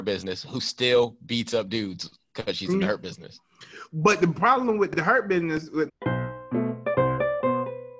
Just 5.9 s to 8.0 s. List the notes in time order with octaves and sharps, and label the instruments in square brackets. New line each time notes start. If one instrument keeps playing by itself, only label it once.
[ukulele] B4
[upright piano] B1 [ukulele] C5
[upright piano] B2 A3
[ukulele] D5
[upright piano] C2 [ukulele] C5
[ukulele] D5
[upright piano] B2 B3 [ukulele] C5
[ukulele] B4